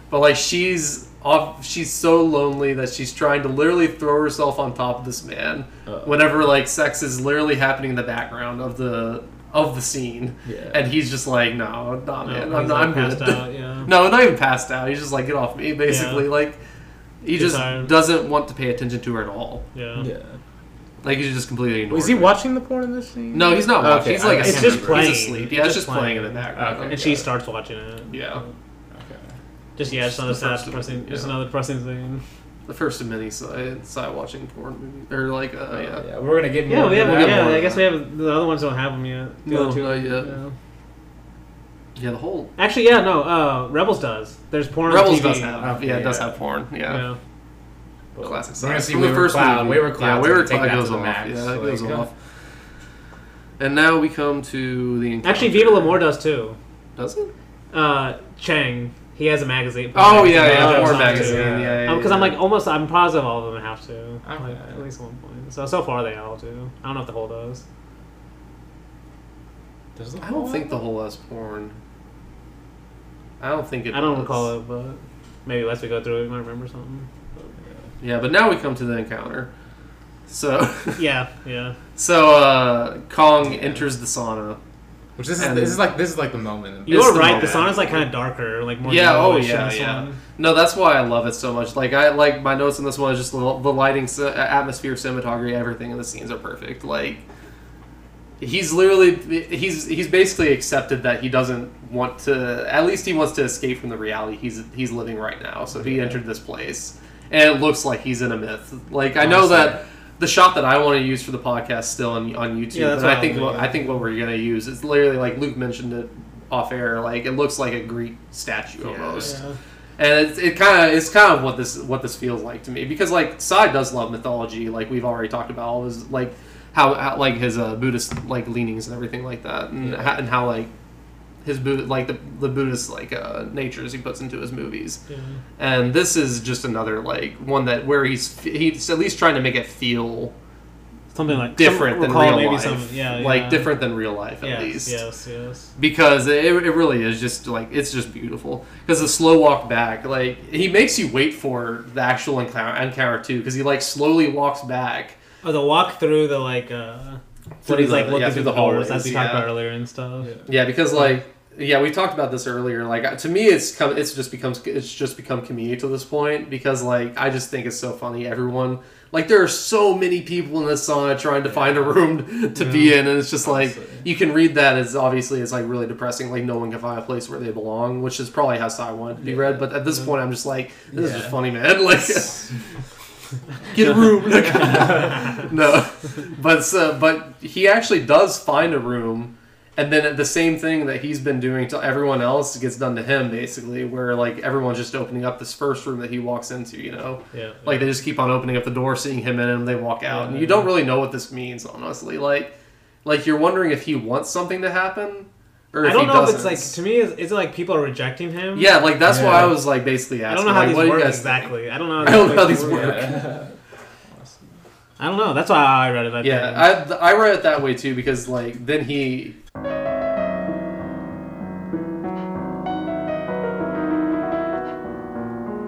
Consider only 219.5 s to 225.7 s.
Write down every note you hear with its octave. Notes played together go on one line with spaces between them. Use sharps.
G#1
C#5
D#5
G#1 E5
E5
F#2 D#5
E3
G#1
G#1
F#2
E3
F#3
G#1
G#2 F#5
E5
D#3
D#5
F#3 B4
A#4
G#1 E4
D#4
G#2 E4
E4
D#3 F#4
E4
B3 F#4
A#1
A#2
G#3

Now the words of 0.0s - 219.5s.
But like she's off, she's so lonely that she's trying to literally throw herself on top of this man Uh-oh. whenever like sex is literally happening in the background of the of the scene, Yeah. and he's just like, no, nah, No, man, he's, I'm, like, I'm passed good. out, yeah. no, not even passed out. He's just like, get off me, basically. Yeah. Like he Too just tired. doesn't want to pay attention to her at all. Yeah. Yeah. Like he's just completely ignoring. Was he her. watching the porn in this scene? No, he's not watching. Okay, He's like okay. It's just asleep. playing. He's asleep. Yeah, it's just just playing in playing. the background. Okay. And she starts watching it. Yeah. Okay. Just yeah, just another sad, first of it, depressing, just another depressing scene. The first of many side side watching porn movie or like uh, Oh, yeah. yeah. We're gonna get more. Yeah, we have. into that. Yeah, more. I guess we have. The other ones don't have them yet. The No, other two, not yet. yeah. Yeah, the Hole Actually, yeah, no. Uh, Rebels does. There's porn. Rebels on TV. does have yeah, it does have porn. Yeah. Yeah. classic. We're Tsai. gonna see From the Wayward first Cloud. movie. Wayward Cloud's Yeah, Wayward gonna take Cloud that goes to the off. max, Yeah, it goes yeah. off. And now we come to the encounter. Actually, Viva la L'Amour does too. does it? Uh, Chang, he has a magazine. Oh yeah, that yeah, jumps more onto. magazine. yeah. Yeah, yeah. Because yeah. I'm like almost, I'm positive all of them have to, Okay. like, at least one point. So so far they all do. I don't know if the Hole does. Does the I don't think the Hole has porn. I don't think it. I don't does. recall it, but maybe as we go through it, we might remember something. Yeah, but now we come to the encounter. So, Yeah, yeah. so uh, Kong enters the sauna. Which this is And- this is like this is like the moment. You're the right. The song is like kind of darker, like more. Yeah, oh yeah, yeah. one. No, that's why I love it so much. Like I like my notes in this one is just the, the lighting, atmosphere, cinematography, everything in the scenes are perfect. Like he's literally he's he's basically accepted that he doesn't want to. At least he wants to escape from the reality he's he's living right now. So he entered this place, and it looks like he's in a myth. Like I know Honestly. that. The shot that I want to use for the podcast still on, on YouTube, Yeah, that's and what I think I'll what. I think what we're gonna use is literally like Luke mentioned it off air. Like it looks like a Greek statue almost Yeah. and it's, it kind of it's kind of what this what this feels like to me because like Tsai does love mythology like we've already talked about all his like how, how like his uh, Buddhist like leanings and everything like that and, Yeah. how, and how like his Buddha like the, the Buddhist like uh, natures he puts into his movies Yeah. and this is just another like one that where he's he's at least trying to make it feel Something like different some, than real maybe life Some, yeah, like different than real life at Yes, least yes, yes. because it, it really is just like it's just beautiful because the slow walk back like he makes you wait for the actual encounter, encounter too because he like slowly walks back Oh, the walk through the like uh, Through when he's like looking yeah, through through the, the doors, as hallways, we talked yeah. about earlier and stuff. yeah because like yeah we talked about this earlier like to me it's come it's just becomes it's just become comedic to this point because like i just think it's so funny everyone like there are so many people in this sauna trying to find a room to be in and it's just like you can read that as obviously it's like really depressing like no one can find a place where they belong which is probably how Tsai wanted to be read but at this point i'm just like this is just funny man like get a room. No. But so, but he actually does find a room and then the same thing that he's been doing to everyone else gets done to him basically where like everyone's just opening up this first room that he walks into you know Yeah. like they just keep on opening up the door seeing him in and they walk out and you don't really know what this means honestly like like you're wondering if he wants something to happen or if I don't he know if doesn't it's like to me. Is, is it like people are rejecting him? yeah like that's why i was like basically asking I don't know how like, these what do you work guys exactly. I don't know. I don't know how these work. work. I don't know. That's why I read it. I Yeah, think. I, I read it that way too because like then he